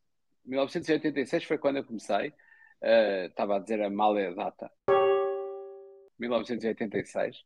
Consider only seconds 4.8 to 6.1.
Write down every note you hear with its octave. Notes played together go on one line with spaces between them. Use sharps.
G4 C#5